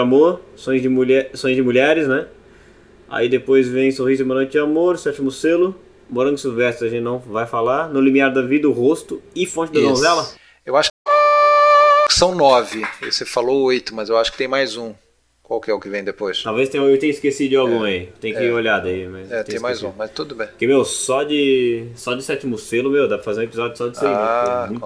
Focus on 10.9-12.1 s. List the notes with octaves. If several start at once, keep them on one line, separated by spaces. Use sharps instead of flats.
D5